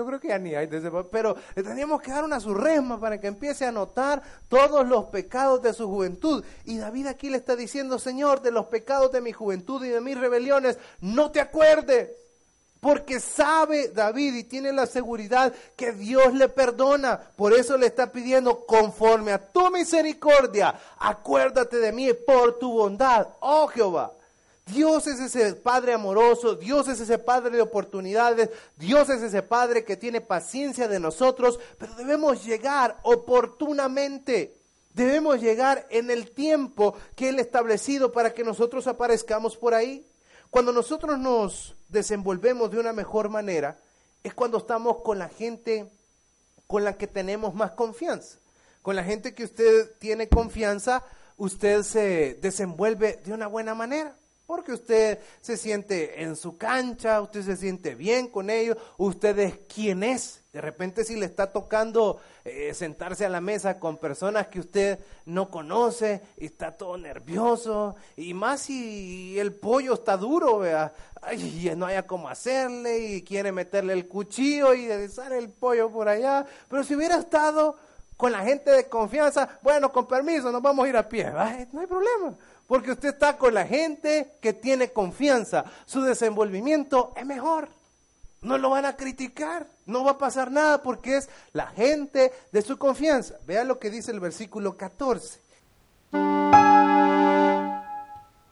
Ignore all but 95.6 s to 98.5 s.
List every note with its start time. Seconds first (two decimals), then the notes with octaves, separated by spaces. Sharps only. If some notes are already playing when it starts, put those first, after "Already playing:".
96.13 G3 D4
96.53 G#5 E6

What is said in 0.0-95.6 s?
Yo creo que ya ni hay de ese papel, pero le tendríamos que dar una surresma para que empiece a anotar todos los pecados de su juventud. Y David aquí le está diciendo, Señor, de los pecados de mi juventud y de mis rebeliones, no te acuerdes. Porque sabe David y tiene la seguridad que Dios le perdona. Por eso le está pidiendo, conforme a tu misericordia, acuérdate de mí por tu bondad, oh Jehová. Dios es ese Padre amoroso, Dios es ese Padre de oportunidades, Dios es ese Padre que tiene paciencia de nosotros, pero debemos llegar oportunamente. Debemos llegar en el tiempo que Él ha establecido para que nosotros aparezcamos por ahí. Cuando nosotros nos desenvolvemos de una mejor manera, es cuando estamos con la gente con la que tenemos más confianza. Con la gente que usted tiene confianza, usted se desenvuelve de una buena manera porque usted se siente en su cancha, usted se siente bien con ellos, usted es quien es. De repente si le está tocando eh, sentarse a la mesa con personas que usted no conoce y está todo nervioso, y más si el pollo está duro, vea, ay, no haya cómo hacerle y quiere meterle el cuchillo y desar el pollo por allá, pero si hubiera estado con la gente de confianza, bueno, con permiso, nos vamos a ir a pie, no hay problema. Porque usted está con la gente que tiene confianza. Su desenvolvimiento es mejor. No lo van a criticar. No va a pasar nada porque es la gente de su confianza. Vea lo que dice el versículo 14.